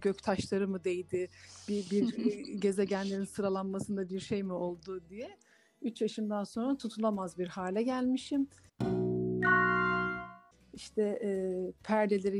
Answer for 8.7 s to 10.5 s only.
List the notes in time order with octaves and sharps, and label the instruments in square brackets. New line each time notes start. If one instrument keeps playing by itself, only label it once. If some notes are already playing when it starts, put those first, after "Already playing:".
[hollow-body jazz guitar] B1
[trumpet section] F5 C6 [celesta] C#6 F#6 A#6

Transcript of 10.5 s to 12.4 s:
işte e, perdeleri